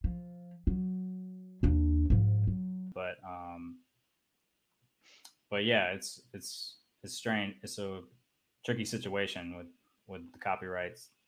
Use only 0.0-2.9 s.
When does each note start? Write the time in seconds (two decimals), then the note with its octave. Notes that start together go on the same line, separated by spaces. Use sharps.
0.04 F3
0.67 F#3
1.63 D#2 D4
2.10 G#2 F3
2.47 F#3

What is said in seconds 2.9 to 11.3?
But, um, but yeah, it's, it's, it's strange. It's a tricky situation with, with the copyrights